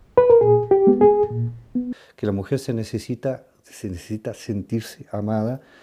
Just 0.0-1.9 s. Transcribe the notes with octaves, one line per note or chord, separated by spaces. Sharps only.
B4
A#4
A#2 G#4
G4
G#3 B3
G#4
A#2
B3